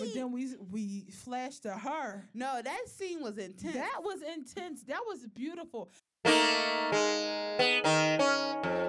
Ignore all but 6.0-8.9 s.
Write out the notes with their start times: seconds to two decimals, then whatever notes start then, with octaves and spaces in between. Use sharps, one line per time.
6.25 A3 A#3 D#4
6.92 G#3
7.59 B3
7.84 D#3 D#4
8.19 C#4
8.63 F2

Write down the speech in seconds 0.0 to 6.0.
Eh. But then we we flashed to her. no, that scene was intense. That was intense. That was beautiful.